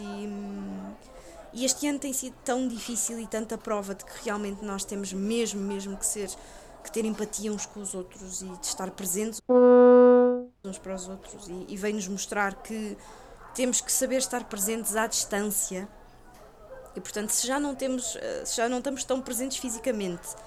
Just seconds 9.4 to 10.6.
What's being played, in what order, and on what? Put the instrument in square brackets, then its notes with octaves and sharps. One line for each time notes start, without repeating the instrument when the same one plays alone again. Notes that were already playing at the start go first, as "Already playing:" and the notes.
[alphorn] B3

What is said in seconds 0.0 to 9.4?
e. E este ano tem sido tão difícil e tanta prova de que realmente nós temos mesmo, mesmo que ser que ter empatia uns com os outros e de estar presentes